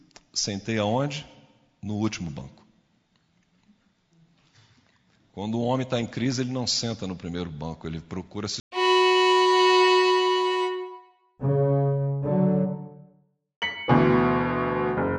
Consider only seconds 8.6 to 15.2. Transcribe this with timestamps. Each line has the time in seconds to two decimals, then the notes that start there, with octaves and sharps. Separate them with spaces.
8.74 F#4 B5
11.42 C#3
12.22 D3 F#3
13.62 B6 C#7 F#7
13.88 D2 B2 E3
14.97 F#1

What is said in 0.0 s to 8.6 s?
sentei aonde? No último banco. Quando um homem está em crise, ele não senta no primeiro banco, ele procura se